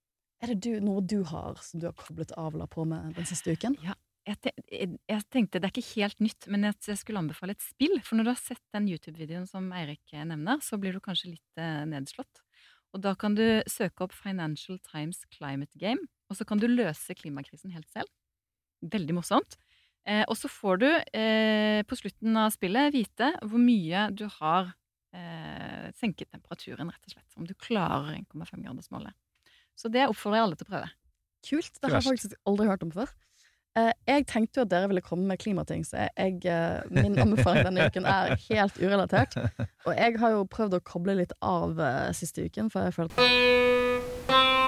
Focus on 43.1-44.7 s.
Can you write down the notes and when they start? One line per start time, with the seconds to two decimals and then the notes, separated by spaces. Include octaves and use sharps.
43.18 B3
44.29 C4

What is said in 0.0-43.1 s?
Er det du, noe du har som du har koblet av eller på med den siste uken? Ja, jeg, te jeg jeg tenkte det er ikke helt nytt, men jeg, skulle anbefale et spill. For når du har sett den YouTube-videoen som Eirik nevner, så blir du kanskje litt nedslått. Og da kan du søke opp Financial Times Climate Game, og så kan du løse klimakrisen helt selv. Veldig morsomt. Eh, og så får du eh, på slutten av spillet vite hvor mye du har eh, senket temperaturen, rett og slett. Om du klarer 1,5-gradersmålet. Så det oppfordrer jeg alle til å prøve. Kult. Det har jeg faktisk aldri hørt om før. Eh, jeg tenkte jo at dere ville komme med klimating, så jeg, eh, min anbefaling denne uken er helt urelatert. Og jeg har jo prøvd å koble litt av eh, siste uken, for jeg føler